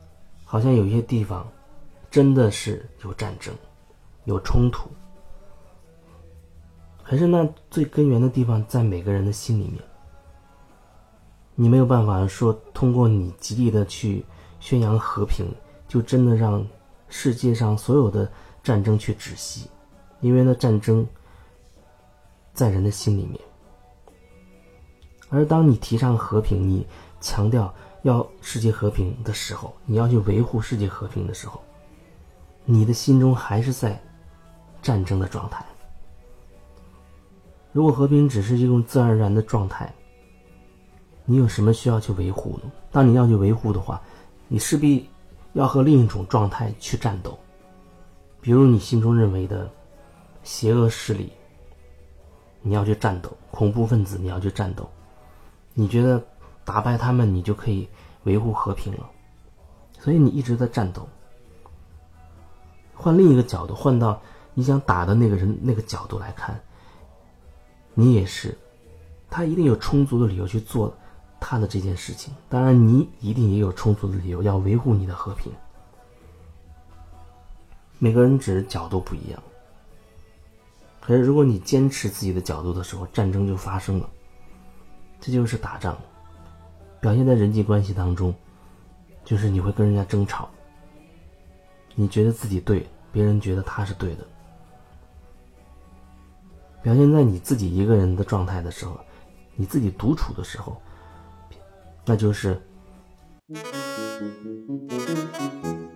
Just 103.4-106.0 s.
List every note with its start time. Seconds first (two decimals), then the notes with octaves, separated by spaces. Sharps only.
103.49 D#3
103.54 A3
103.64 B3
103.72 C#3 C#4
103.96 A2
104.20 G#2
104.44 A2
104.68 C#3
104.89 B2 A3
104.98 B3
105.06 E3 C#4
105.15 D#3 D#4
105.33 E4
105.38 C#3 F#4
105.62 E2 G#4